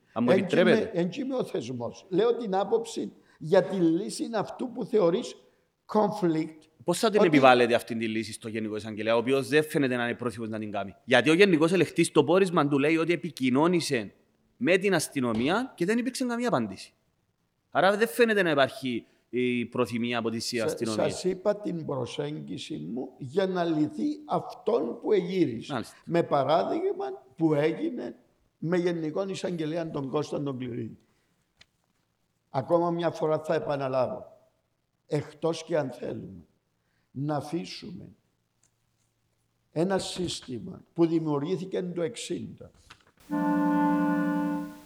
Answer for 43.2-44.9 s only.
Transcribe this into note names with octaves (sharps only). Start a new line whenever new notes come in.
F3 F#3 G#3 A#3 D4